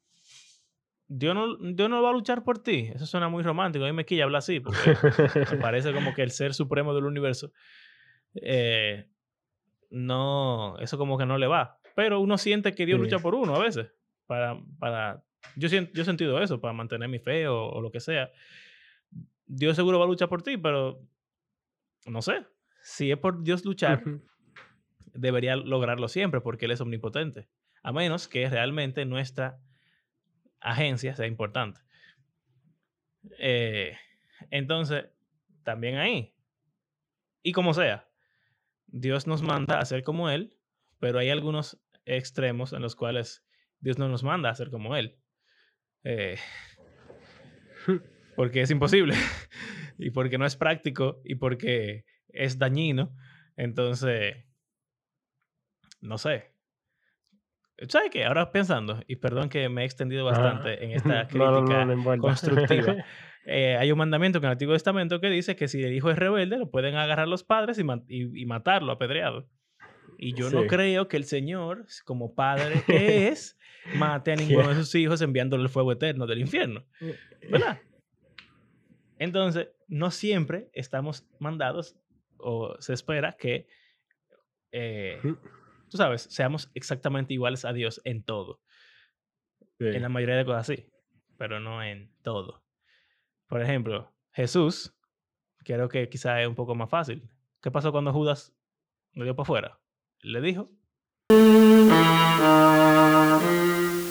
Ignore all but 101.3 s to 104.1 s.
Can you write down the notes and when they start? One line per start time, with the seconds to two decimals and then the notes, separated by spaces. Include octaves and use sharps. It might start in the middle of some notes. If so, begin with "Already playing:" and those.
Already playing: A3
101.90 E3
102.40 D#3
103.40 F3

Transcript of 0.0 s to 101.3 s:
Dios no, no va a luchar por ti. Eso suena muy romántico. A mí me quilla hablar así, porque me parece como que el ser supremo del universo, eh, no, eso como que no le va. Pero uno siente que Dios lucha por uno a veces. Para, para, yo, yo he sentido eso, para mantener mi fe o lo que sea. Dios seguro va a luchar por ti, pero no sé. Si es por Dios luchar, debería lograrlo siempre porque Él es omnipotente. A menos que realmente nuestra agencia sea importante. Eh, entonces, también ahí. Y como sea, Dios nos manda a ser como Él, pero hay algunos extremos en los cuales Dios no nos manda a ser como Él. Eh, porque es imposible y porque no es práctico y porque es dañino. Entonces, no sé. ¿Sabes qué? Ahora pensando, y perdón que me he extendido bastante en esta crítica constructiva, eh, hay un mandamiento en el Antiguo Testamento que dice que si el hijo es rebelde, lo pueden agarrar los padres y, matarlo apedreado. Y yo no creo que el Señor, como padre que es, mate a ninguno de sus hijos enviándole el fuego eterno del infierno. Mm. ¿Verdad? Entonces, no siempre estamos mandados o se espera que, eh, tú sabes, seamos exactamente iguales a Dios en todo. En la mayoría de cosas sí, pero no en todo. Por ejemplo, Jesús, creo que quizá es un poco más fácil. ¿Qué pasó cuando Judas lo dio para afuera? Le dijo,